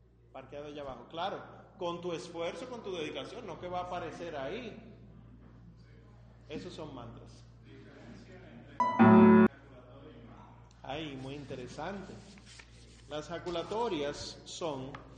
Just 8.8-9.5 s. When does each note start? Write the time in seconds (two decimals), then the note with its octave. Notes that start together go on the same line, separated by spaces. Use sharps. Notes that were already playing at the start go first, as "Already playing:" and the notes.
Already playing: B5
8.99 A2 F#3 A3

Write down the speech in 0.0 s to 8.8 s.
parqueado allá abajo. Claro, con tu esfuerzo, con tu dedicación, no que va a aparecer ahí. Esos son mantras.